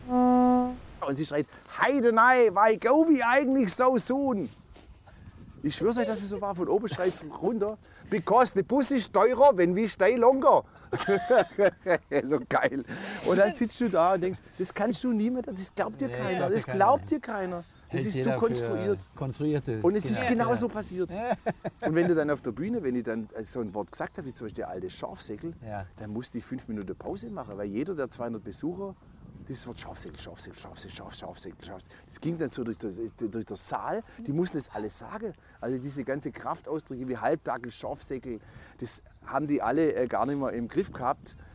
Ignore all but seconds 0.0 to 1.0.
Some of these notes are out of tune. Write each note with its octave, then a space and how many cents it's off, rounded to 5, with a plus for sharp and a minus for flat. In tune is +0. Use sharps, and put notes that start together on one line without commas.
B3 +15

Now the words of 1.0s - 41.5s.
Und sie schreit, Heidenei, why go we eigentlich so soon? Ich schwöre euch, dass es so war. Von oben schreit es runter. Because the bus is teurer, wenn we stay longer. so geil. Und dann sitzt du da und denkst, das kannst du nie mehr, das glaubt dir Nee, keiner. Das glaubt dir keiner. Das ist zu konstruiert. Konstruiertes. Und es ist Genau. genau so passiert. Und wenn du dann auf der Bühne, wenn ich dann so ein Wort gesagt habe, wie zum Beispiel der alte Schafsäckel, Ja. dann musste ich fünf Minuten Pause machen, weil jeder der 200 Besucher dieses Wort Schafsäckel, Schafsäckel, Schafsäckel, Schaf, Schafsäckel, Schafsäckel. Das ging dann so durch, das, durch den Saal. Die mussten das alles sagen. Also diese ganze Kraftausdrücke wie Halbdackel, Schafsäckel, das haben die alle äh, gar nicht mehr im Griff gehabt.